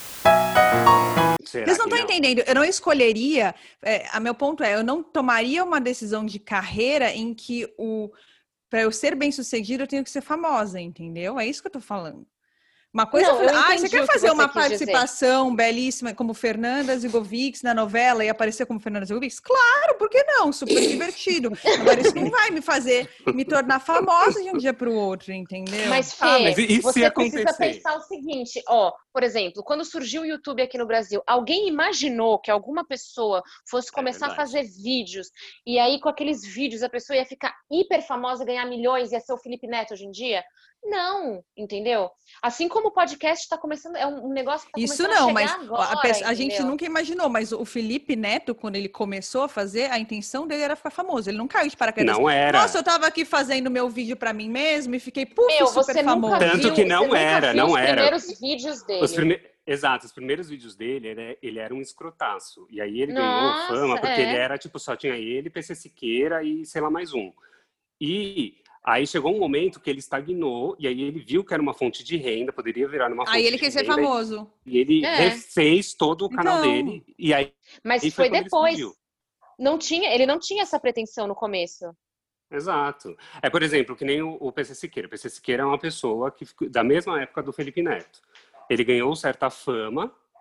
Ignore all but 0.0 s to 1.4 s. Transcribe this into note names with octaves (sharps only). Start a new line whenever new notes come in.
B1 E5 G#5
D#5 F#5
A#2
A#5 C#6
E3 G#5 B5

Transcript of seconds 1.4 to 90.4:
Será Vocês não estão entendendo. Eu não escolheria. É, a meu ponto é, eu não tomaria uma decisão de carreira em que o para eu ser bem sucedida eu tenho que ser famosa, entendeu? É isso que eu tô falando. Uma coisa não, ah, você quer fazer uma participação dizer. belíssima como Fernanda Zigovics na novela e aparecer como Fernanda Zigovics? Claro, por que não? Super divertido. Agora isso não vai me fazer me tornar famosa de um dia para o outro, entendeu? Mas Fê, ah, mas você precisa pensar o seguinte, ó, por exemplo, quando surgiu o YouTube aqui no Brasil, alguém imaginou que alguma pessoa fosse é começar é a fazer vídeos e aí com aqueles vídeos a pessoa ia ficar hiper famosa, ganhar milhões, ia ser o Felipe Neto hoje em dia? Não, entendeu? Assim como o podcast está começando, é um negócio que tá Isso não, mas agora, a, a gente nunca imaginou, mas o Felipe Neto, quando ele começou a fazer, a intenção dele era ficar famoso. Ele não caiu de paraquedas. Não era. Nossa, eu tava aqui fazendo meu vídeo para mim mesmo e fiquei puf, Meu, super famoso. Tanto viu, que não era, não os era. Os primeiros vídeos dele. Os prime... Exato, os primeiros vídeos dele, ele, ele era um escrotaço. E aí ele Nossa, ganhou fama porque é. ele era, tipo, só tinha ele, PC Siqueira e sei lá mais um. E Aí chegou um momento que ele estagnou e aí ele viu que era uma fonte de renda, poderia virar uma fonte Aí ele quis ser famoso. E ele é. refez todo o canal então... dele e aí Mas aí foi, foi depois. Não tinha, ele não tinha essa pretensão no começo. Exato. É, por exemplo, que nem o, o PC Siqueira. O PC Siqueira é uma pessoa que da mesma época do Felipe Neto. Ele ganhou certa fama,